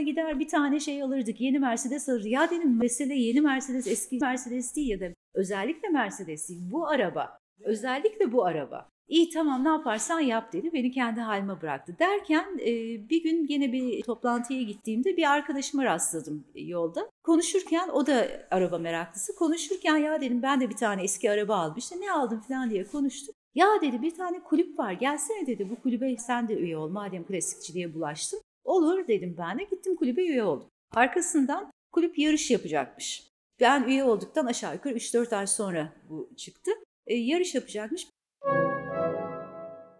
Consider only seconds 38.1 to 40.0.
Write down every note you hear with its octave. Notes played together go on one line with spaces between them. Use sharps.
C#2 C#3 E3 C4 C#5
G#1 F#2 E3 G#3 E5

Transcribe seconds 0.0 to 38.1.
gider bir tane şey alırdık yeni Mercedes alırdık. Ya dedim mesele yeni Mercedes eski Mercedes değil ya da özellikle Mercedes değil bu araba. Özellikle bu araba. İyi tamam ne yaparsan yap dedi. Beni kendi halime bıraktı. Derken e, bir gün yine bir toplantıya gittiğimde bir arkadaşıma rastladım yolda. Konuşurken o da araba meraklısı. Konuşurken ya dedim ben de bir tane eski araba. İşte ne aldım falan diye konuştuk. Ya dedi bir tane kulüp var gelsene dedi bu kulübe sen de üye ol madem klasikçiliğe bulaştın. Olur dedim ben de gittim kulübe üye oldum. Arkasından kulüp yarış yapacakmış. Ben üye olduktan aşağı yukarı 3-4 ay sonra bu çıktı yarış yapacakmış.